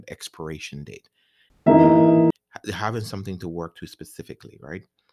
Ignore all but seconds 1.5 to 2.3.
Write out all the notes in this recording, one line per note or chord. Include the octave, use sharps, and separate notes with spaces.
E3 A#3 D#4 E5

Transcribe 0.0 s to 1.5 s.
an expiration date,